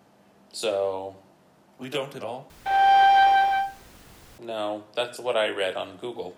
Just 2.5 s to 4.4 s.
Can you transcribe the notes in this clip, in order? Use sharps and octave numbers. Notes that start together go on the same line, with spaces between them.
G5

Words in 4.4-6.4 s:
no, that's what I read on Google.